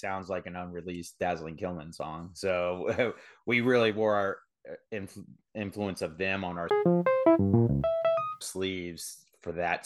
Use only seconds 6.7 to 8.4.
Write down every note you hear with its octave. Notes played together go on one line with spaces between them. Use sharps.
G#4
F3
C5
E4
G2
A#2
C#2
E5
E5
D#6